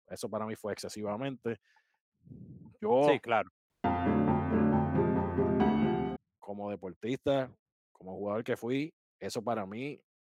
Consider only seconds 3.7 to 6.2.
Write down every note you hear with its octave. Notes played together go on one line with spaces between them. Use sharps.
F2 F5
D3 F#3 A3
F2
D3 F#3 A3
F2
C3 F3 G#3
F2
C3 F3 G#3
D2 F#5
C3 F3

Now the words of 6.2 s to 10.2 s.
como deportista, como jugador que fui, eso para mí